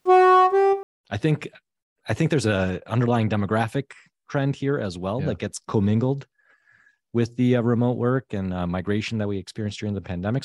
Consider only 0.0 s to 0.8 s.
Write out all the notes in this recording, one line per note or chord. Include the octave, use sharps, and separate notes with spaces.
F#4
G4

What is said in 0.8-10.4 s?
I think I think there's a underlying demographic trend here as well yeah. that gets commingled with the uh, remote work and uh, migration that we experienced during the pandemic.